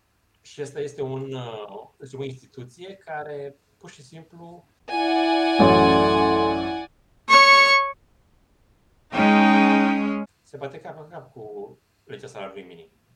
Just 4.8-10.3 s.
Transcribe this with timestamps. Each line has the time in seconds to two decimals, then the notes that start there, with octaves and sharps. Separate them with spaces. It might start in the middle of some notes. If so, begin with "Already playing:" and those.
4.92 E4 D5 F#5 G#5
5.59 A1 F#2 A4 C6
7.29 C#5 C#6
9.14 G#3 C#4 D#4 G5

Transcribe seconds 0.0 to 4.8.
și asta este un, uh, este o instituție care pur și simplu